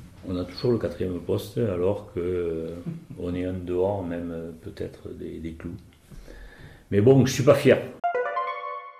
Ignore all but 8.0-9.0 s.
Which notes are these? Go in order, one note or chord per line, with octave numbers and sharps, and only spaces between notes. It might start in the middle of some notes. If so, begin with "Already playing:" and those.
F5
B4
D5
C6
C#6